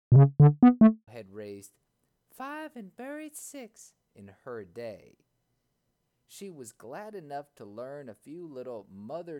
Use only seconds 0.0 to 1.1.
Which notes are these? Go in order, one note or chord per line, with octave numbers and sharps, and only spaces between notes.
B2
C#3
D3
B3
A3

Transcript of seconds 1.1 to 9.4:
had raised Five and buried six. in her day. She was glad enough to learn a few little mother